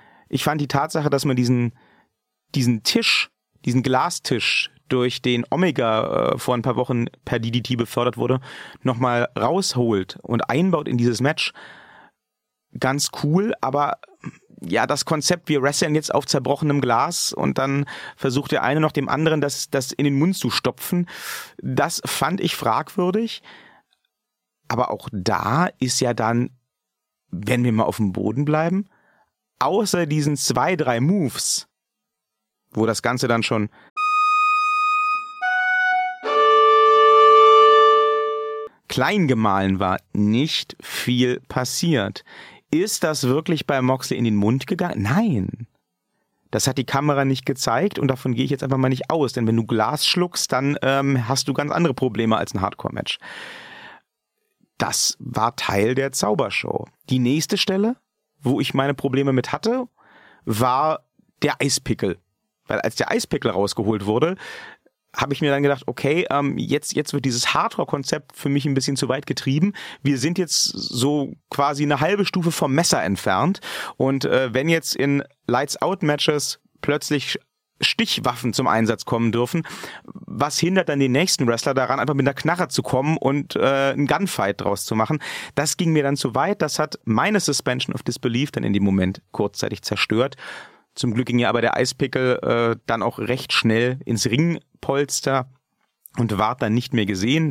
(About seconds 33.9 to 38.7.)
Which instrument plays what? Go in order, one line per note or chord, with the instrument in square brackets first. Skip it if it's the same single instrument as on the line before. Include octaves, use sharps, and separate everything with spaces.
[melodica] D#6
F#5
[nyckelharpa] A4 D5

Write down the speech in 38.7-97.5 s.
klein gemahlen war, nicht viel passiert. Ist das wirklich bei Moxley in den Mund gegangen? Nein. Das hat die Kamera nicht gezeigt und davon gehe ich jetzt einfach mal nicht aus, denn wenn du Glas schluckst, dann ähm, hast du ganz andere Probleme als ein Hardcore-Match. Das war Teil der Zaubershow. Die nächste Stelle, wo ich meine Probleme mit hatte, war der Eispickel. Weil als der Eispickel rausgeholt wurde, habe ich mir dann gedacht, okay, ähm, jetzt, jetzt wird dieses Hardcore-Konzept für mich ein bisschen zu weit getrieben. Wir sind jetzt so quasi eine halbe Stufe vom Messer entfernt. Und äh, wenn jetzt in Lights-Out-Matches plötzlich Stichwaffen zum Einsatz kommen dürfen. Was hindert dann den nächsten Wrestler daran, einfach mit einer Knarre zu kommen und äh, einen Gunfight draus zu machen? Das ging mir dann zu weit. Das hat meine Suspension of Disbelief dann in dem Moment kurzzeitig zerstört. Zum Glück ging ja aber der Eispickel äh, dann auch recht schnell ins Ringpolster und ward dann nicht mehr gesehen.